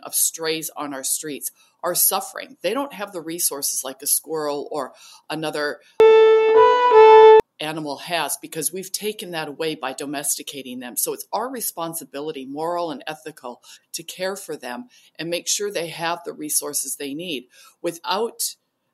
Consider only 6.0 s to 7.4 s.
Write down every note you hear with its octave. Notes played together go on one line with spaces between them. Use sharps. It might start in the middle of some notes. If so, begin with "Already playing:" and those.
Already playing: A4
B4
A4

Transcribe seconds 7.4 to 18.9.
animal has because we've taken that away by domesticating them. So it's our responsibility, moral and ethical, to care for them and make sure they have the resources they need. Without